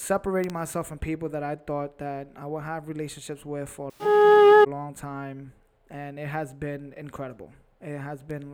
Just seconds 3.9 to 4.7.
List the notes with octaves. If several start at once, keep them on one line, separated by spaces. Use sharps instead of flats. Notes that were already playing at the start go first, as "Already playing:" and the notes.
G#4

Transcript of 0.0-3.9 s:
separating myself from people that I thought that I would have relationships with for